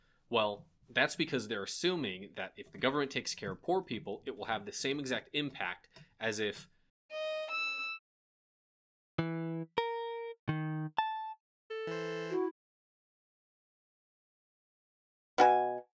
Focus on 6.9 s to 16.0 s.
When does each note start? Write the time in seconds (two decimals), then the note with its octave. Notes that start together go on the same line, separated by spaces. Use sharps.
7.11 D#5
7.51 E6
9.19 E3
9.78 A#4
10.49 D#3
10.98 A5
11.70 A4
11.87 E3 C5
12.31 E4 F#4
15.38 B2 F#4 G#5